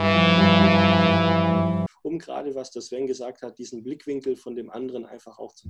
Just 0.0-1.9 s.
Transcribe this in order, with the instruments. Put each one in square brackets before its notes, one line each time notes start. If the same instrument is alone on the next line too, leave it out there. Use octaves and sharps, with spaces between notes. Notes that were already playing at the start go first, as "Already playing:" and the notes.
Already playing: [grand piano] G2 [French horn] E3
[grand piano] F3
G2
G2
F3
G2
F3
G2